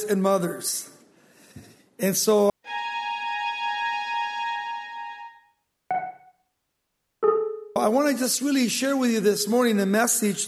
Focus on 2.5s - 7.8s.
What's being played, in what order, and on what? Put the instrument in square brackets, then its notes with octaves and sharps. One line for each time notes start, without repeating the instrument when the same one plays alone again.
[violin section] G#5 A#5
[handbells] F#5
G#4 A4